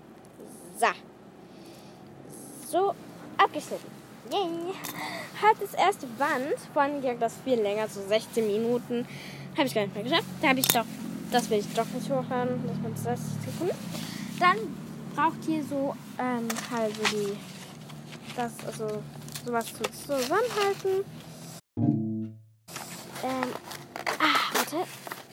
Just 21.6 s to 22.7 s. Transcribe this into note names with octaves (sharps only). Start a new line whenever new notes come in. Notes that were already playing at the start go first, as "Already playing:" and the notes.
A#2
C#3
A2